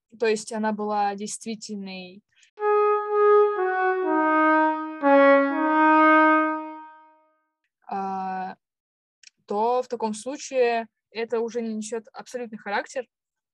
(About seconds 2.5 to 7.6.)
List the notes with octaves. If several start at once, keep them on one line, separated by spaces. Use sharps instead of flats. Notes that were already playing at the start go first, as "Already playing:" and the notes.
G#4
G#4
F#4
D#4
C#4
D#4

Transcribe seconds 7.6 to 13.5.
э, то в таком случае это уже не несет абсолютный характер,